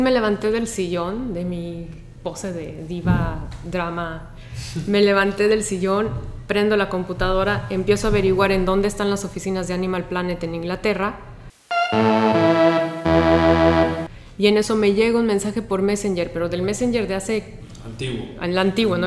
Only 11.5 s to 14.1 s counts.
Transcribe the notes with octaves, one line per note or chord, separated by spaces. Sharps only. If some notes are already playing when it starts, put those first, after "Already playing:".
F5
A2
E3
E2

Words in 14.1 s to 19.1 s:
y en eso me llega un mensaje por Messenger, pero del Messenger de hace... Antiguo. El antiguo, no